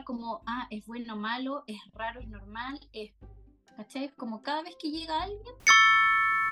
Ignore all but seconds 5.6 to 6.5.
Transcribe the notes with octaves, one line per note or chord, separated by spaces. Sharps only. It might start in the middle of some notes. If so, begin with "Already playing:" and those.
C#6 E6 A6 C#7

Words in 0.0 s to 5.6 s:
como, ah, es bueno o malo, es raro, es normal, es, ¿cachai? Es como cada vez que llega alguien